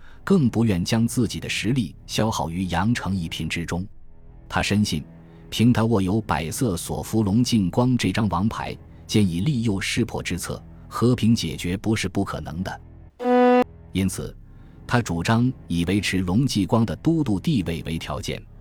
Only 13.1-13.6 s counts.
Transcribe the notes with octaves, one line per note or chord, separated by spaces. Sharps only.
B3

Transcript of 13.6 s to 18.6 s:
因此，他主张以维持龙继光的都督地位为条件。